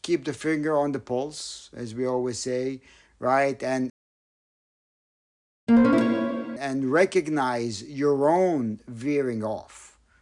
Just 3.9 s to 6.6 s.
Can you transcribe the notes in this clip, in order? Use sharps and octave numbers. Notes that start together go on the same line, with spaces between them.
A#3
C5
C#4
E4
C#5